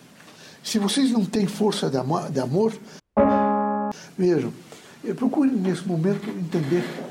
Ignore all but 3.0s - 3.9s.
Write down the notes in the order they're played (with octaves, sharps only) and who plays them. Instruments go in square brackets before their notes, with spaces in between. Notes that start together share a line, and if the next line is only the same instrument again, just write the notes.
[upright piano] G#3 C#4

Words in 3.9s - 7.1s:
vejam, é, procurem nesse momento entender.